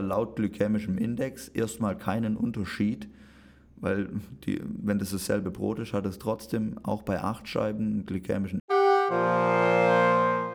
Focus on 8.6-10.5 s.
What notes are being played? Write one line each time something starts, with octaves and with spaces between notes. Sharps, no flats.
G4 F#5
A#2 F3 C5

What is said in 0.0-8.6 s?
laut glykämischem Index erstmal keinen Unterschied, weil die, wenn das dasselbe Brot ist, hat es trotzdem auch bei acht Scheiben einen glykämischen